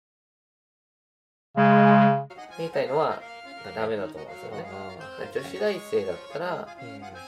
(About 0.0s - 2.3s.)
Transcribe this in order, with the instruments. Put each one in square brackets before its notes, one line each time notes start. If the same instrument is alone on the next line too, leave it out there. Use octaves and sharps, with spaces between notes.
[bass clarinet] C#3 [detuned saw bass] G#3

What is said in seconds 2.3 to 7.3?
みたいのはダメだと思うんですよね。あ女子大生だったら、うん。